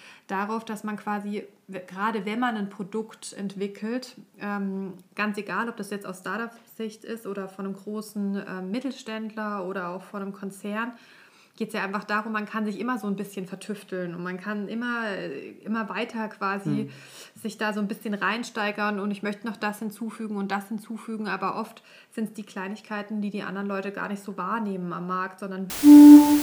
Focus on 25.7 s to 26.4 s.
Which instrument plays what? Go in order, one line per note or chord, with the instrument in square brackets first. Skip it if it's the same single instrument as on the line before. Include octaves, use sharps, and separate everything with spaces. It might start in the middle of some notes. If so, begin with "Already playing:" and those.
[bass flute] D4